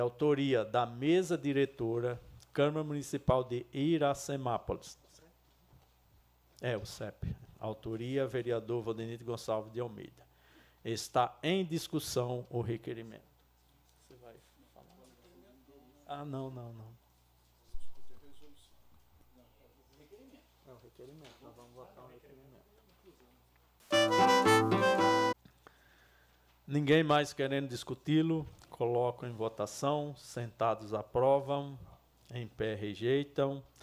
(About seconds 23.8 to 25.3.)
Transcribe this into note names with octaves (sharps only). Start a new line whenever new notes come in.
A2 D5
B4
G3 C4 G4
B4
A2 A4
G3 C4 G4
C5
A2 B4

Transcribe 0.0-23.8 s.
autoria da mesa diretora Câmara Municipal de Iracemápolis. É, o CEP. Autoria, vereador Valdenito Gonçalves de Almeida. Está em discussão o requerimento. Você vai falar? Ah, não, não, não. É o requerimento. Nós vamos votar o requerimento.